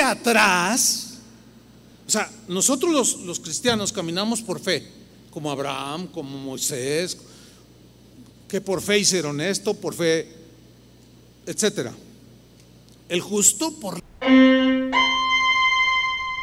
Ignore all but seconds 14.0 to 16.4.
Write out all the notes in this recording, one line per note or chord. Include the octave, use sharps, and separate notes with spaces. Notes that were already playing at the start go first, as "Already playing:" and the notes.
C4
C6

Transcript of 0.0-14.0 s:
atrás, o sea, nosotros los, los cristianos caminamos por fe, como Abraham, como Moisés, que por fe hicieron esto, por fe, etcétera. El justo por